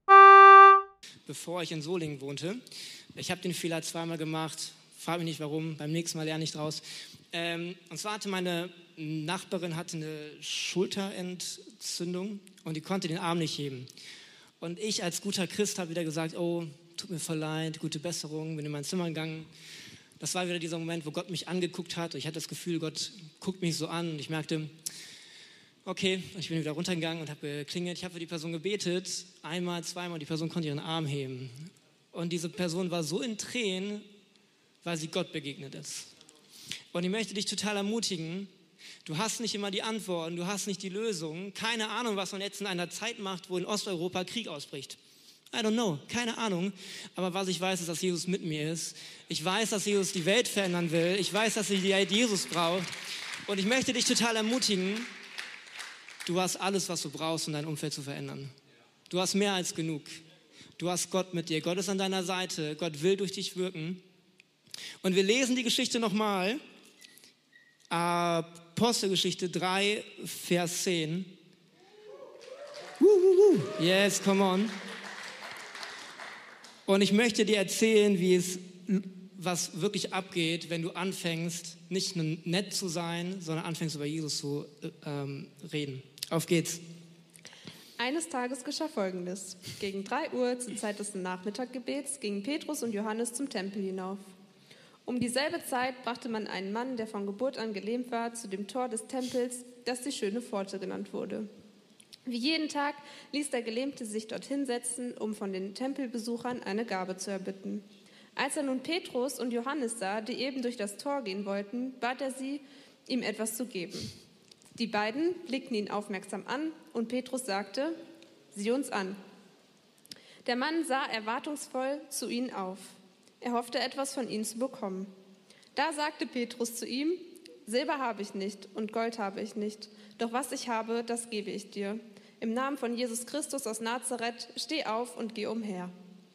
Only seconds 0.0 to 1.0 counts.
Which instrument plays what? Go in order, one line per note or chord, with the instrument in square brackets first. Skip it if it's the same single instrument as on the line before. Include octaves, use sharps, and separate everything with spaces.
[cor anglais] G4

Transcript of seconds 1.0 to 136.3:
bevor ich in Solingen wohnte. Ich habe den Fehler zweimal gemacht, frage mich nicht warum, beim nächsten Mal lerne ich draus. Ähm, und zwar hatte meine Nachbarin hatte eine Schulterentzündung und die konnte den Arm nicht heben. Und ich als guter Christ habe wieder gesagt, oh, tut mir voll leid, gute Besserung, bin in mein Zimmer gegangen. Das war wieder dieser Moment, wo Gott mich angeguckt hat. Ich hatte das Gefühl, Gott guckt mich so an und ich merkte, okay, ich bin wieder runtergegangen und habe geklingelt. Ich habe für die Person gebetet, einmal, zweimal, und die Person konnte ihren Arm heben. Und diese Person war so in Tränen, weil sie Gott begegnet ist. Und ich möchte dich total ermutigen, du hast nicht immer die Antworten, du hast nicht die Lösung. Keine Ahnung, was man jetzt in einer Zeit macht, wo in Osteuropa Krieg ausbricht. I don't know, keine Ahnung. Aber was ich weiß, ist, dass Jesus mit mir ist. Ich weiß, dass Jesus die Welt verändern will. Ich weiß, dass sie die Welt Jesus braucht. Und ich möchte dich total ermutigen, du hast alles, was du brauchst, um dein Umfeld zu verändern. Du hast mehr als genug. Du hast Gott mit dir. Gott ist an deiner Seite. Gott will durch dich wirken. Und wir lesen die Geschichte nochmal. Apostelgeschichte 3, Vers 10. Yes, come on. Und ich möchte dir erzählen, wie es, was wirklich abgeht, wenn du anfängst, nicht nur nett zu sein, sondern anfängst über Jesus zu ähm, reden. Auf geht's. Eines Tages geschah Folgendes. Gegen drei Uhr zur Zeit des Nachmittaggebets gingen Petrus und Johannes zum Tempel hinauf. Um dieselbe Zeit brachte man einen Mann, der von Geburt an gelähmt war, zu dem Tor des Tempels, das die schöne Pforte genannt wurde. Wie jeden Tag ließ der Gelähmte sich dorthin setzen, um von den Tempelbesuchern eine Gabe zu erbitten. Als er nun Petrus und Johannes sah, die eben durch das Tor gehen wollten, bat er sie, ihm etwas zu geben. Die beiden blickten ihn aufmerksam an und Petrus sagte, sieh uns an. Der Mann sah erwartungsvoll zu ihnen auf. Er hoffte etwas von ihnen zu bekommen. Da sagte Petrus zu ihm, Silber habe ich nicht und Gold habe ich nicht, doch was ich habe, das gebe ich dir. Im Namen von Jesus Christus aus Nazareth, steh auf und geh umher.